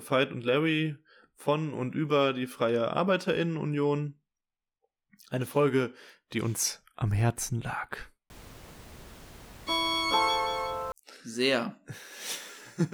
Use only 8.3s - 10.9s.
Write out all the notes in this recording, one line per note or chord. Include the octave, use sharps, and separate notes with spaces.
E4 C#6
A4 C5 F5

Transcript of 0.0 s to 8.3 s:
Veit und Larry von und über die Freie Arbeiterinnenunion. Eine Folge, die uns am Herzen lag.